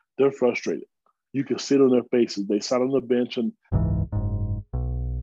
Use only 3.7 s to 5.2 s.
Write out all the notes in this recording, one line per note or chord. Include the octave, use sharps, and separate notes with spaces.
F#1 C#2 G#2 E3
F#1 G#2
B1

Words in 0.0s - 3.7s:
They're frustrated. You can see it on their faces. They sat on the bench and